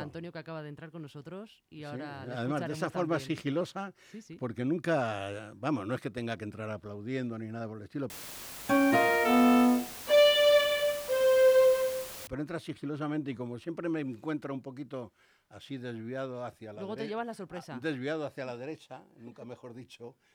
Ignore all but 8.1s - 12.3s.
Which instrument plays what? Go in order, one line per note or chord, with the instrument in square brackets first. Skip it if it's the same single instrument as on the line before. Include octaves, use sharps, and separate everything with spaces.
[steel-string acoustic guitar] C#4 [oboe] G5
[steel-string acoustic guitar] F4 D#5 F5 [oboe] A#4
[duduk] B3 [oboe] A4
[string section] D5
C5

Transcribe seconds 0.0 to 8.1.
Don Antonio que acaba de entrar con nosotros y ahora. Además, de esa forma sigilosa, porque nunca, vamos, no es que tenga que entrar aplaudiendo ni nada por el estilo,